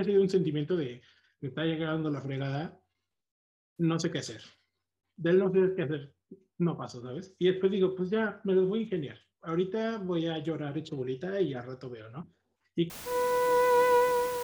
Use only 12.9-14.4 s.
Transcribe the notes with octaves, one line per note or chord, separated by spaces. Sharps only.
B4